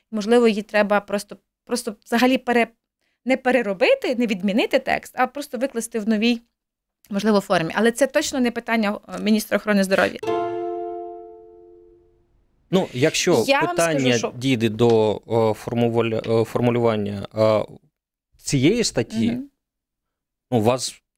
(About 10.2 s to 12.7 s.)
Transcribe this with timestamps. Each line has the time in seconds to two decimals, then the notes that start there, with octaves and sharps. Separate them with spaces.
10.23 F4 A4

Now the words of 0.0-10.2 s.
можливо, її треба просто просто взагалі пере, не переробити, не відмінити текст, а просто викласти в новій Можливо, формі, але це точно не питання е, міністра охорони здоров'я.